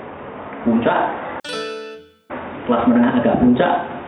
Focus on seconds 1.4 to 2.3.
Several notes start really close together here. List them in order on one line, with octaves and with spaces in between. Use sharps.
D4 B4 A3